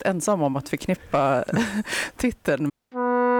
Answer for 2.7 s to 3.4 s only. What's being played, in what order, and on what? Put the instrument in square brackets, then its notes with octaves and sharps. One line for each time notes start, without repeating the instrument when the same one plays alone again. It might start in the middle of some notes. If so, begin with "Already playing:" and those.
[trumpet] B3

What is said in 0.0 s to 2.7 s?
ensam om att förknippa titeln